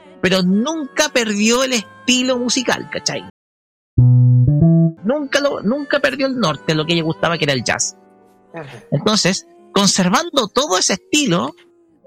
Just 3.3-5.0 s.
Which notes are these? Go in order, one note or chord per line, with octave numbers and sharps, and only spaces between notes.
B2
D3
E3